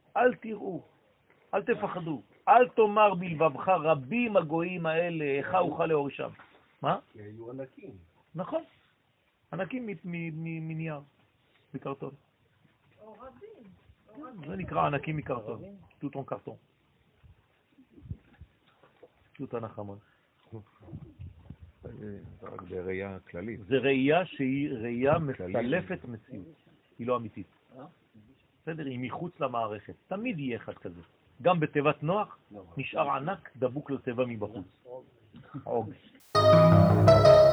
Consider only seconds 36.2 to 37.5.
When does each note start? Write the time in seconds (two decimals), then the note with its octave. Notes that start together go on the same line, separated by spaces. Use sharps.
36.35 G#1 D#5
36.53 E3
36.71 G2
36.90 G#1
37.07 C#2 E5
37.25 C#2 D#5